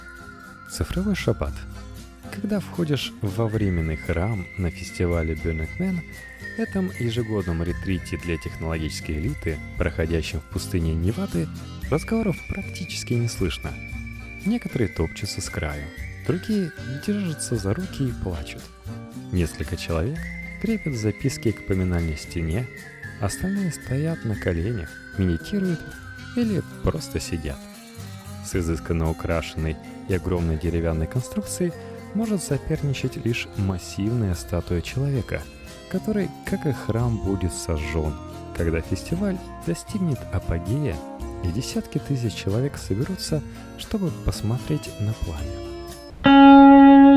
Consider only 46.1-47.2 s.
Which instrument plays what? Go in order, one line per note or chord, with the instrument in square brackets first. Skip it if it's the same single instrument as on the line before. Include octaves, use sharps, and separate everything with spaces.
[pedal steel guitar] C#4